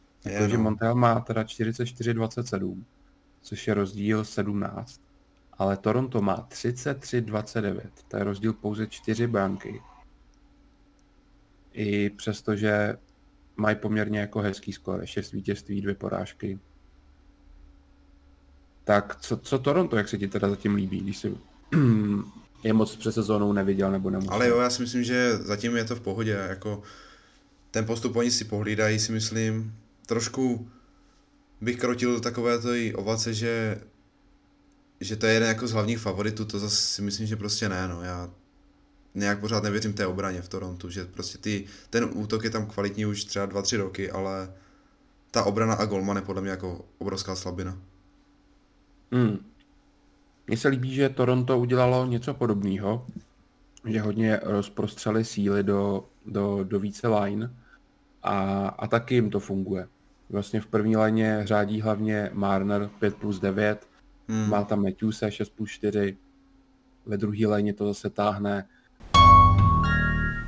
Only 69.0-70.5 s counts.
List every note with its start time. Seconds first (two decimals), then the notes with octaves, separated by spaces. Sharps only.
69.14 G1 E2 G2 C#6
69.58 D#1 D#2
69.84 F6 G#6 A#6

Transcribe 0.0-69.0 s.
Jakože no. Montreal má teda 44-27, což je rozdíl 17. Ale Toronto má 33-29, to je rozdíl pouze 4 branky. I přestože mají poměrně jako hezký skóre, 6 vítězství, dvě porážky. Tak co, co Toronto, jak se ti teda zatím líbí, když si je moc přes sezónou neviděl nebo nemusel? Ale jo, já si myslím, že zatím je to v pohodě, jako ten postup oni si pohlídají, si myslím, trošku bych krotil takové to ovace, že že to je jeden jako z hlavních favoritů, to zase si myslím, že prostě ne, no, já nějak pořád nevěřím té obraně v Torontu, že prostě ty, ten útok je tam kvalitní už třeba 2-3 roky, ale ta obrana a golman je podle mě jako obrovská slabina. Hmm. Mně se líbí, že Toronto udělalo něco podobného, že hodně rozprostřeli síly do, do, do více line a, a taky jim to funguje. Vlastně v první léně řádí hlavně Marner 5 plus 9, hmm. má tam Matthewse 6 plus 4, ve druhé léně to zase táhne